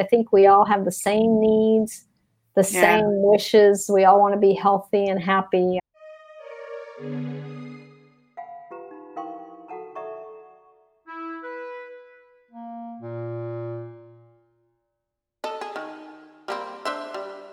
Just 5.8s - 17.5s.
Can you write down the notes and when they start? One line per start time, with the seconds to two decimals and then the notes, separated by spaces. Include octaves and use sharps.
5.93 D#5
6.37 A#4 C#5 D5
6.94 D3 B3 G#4
7.39 D#6 C7
8.37 F5 F#5 G#5 B5
8.71 F4 G4 B4 A#5
8.91 D#4 B5
9.16 E4 A#4 F5 G5 C6 C#6
9.68 F#4 A4 F#5 A5 A#5
9.95 A4 D5 E5 F#5 A#5 C#6
11.08 E4
11.43 B4
12.51 A#3
13.01 A#2
15.44 A4 D#5
15.61 G#4
15.76 D#3
16.48 G3 A#3 C4
16.85 D4 C5 E5
17.14 G3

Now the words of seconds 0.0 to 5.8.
I think we all have the same needs the yeah. same wishes. We all want to be healthy and happy.